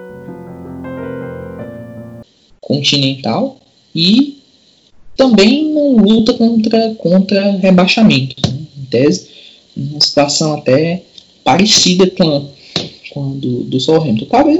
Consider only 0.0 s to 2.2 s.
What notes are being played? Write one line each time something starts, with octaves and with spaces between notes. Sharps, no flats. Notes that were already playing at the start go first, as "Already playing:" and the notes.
Already playing: F#3 B4
F1
F3
F2
C3
F1 C5
A#4
F1 B4
F2 C5
F1
A#2 D5
A#2
A#2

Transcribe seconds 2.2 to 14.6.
continental e também não luta contra, contra rebaixamento. Né? Em tese, uma situação até parecida com a, com a do, do Southampton. Talvez